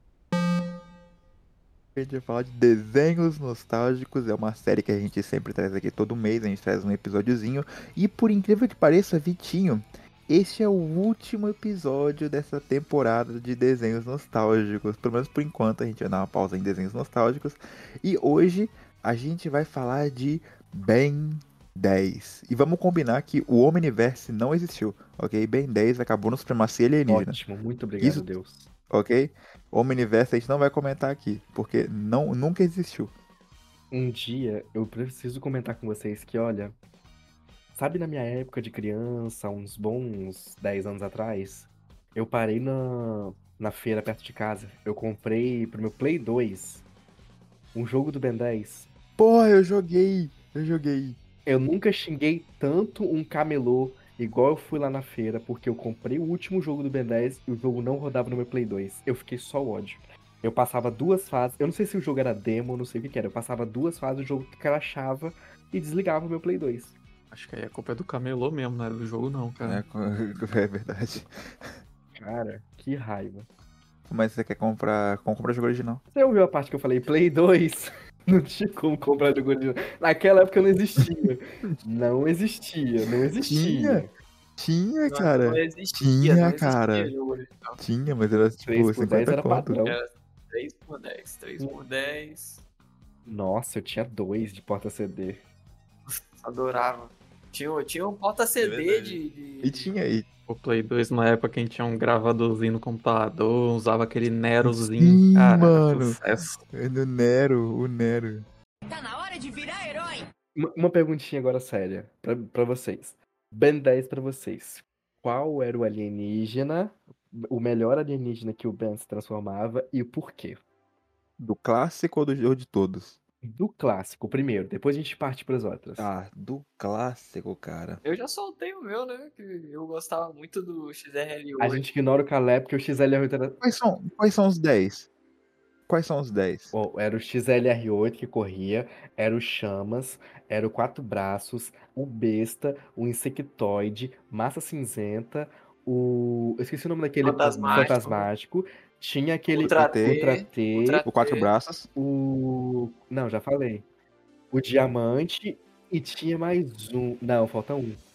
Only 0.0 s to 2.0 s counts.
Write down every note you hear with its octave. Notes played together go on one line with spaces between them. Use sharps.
F3